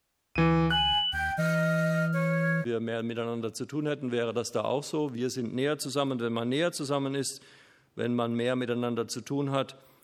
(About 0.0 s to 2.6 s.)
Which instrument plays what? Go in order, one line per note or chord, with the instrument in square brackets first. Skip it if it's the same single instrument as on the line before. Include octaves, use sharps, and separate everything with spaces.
[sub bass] D2 [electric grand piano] E3 D#7
[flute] G#5 [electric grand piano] F#6 [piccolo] F#7
[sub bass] D#2 [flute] G5 [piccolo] G6
[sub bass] E3 [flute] D#5 [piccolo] F6
[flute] C#5